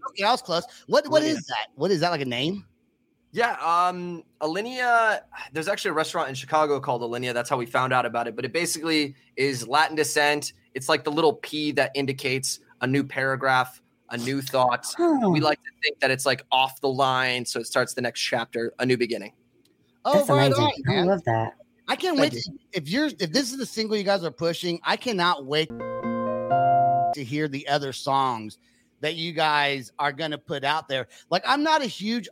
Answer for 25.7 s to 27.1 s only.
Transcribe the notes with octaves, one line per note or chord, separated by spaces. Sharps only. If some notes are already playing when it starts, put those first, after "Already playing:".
Already playing: A#2
C5
A#2 C5
D#5
C3 F5